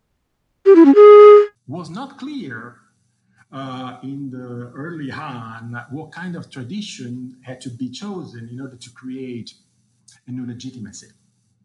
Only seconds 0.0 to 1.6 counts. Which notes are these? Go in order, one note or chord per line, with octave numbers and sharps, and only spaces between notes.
G4
E4
C#4
G#4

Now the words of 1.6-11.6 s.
was not clear uh, in the early Han what kind of tradition had to be chosen in order to create a new legitimacy.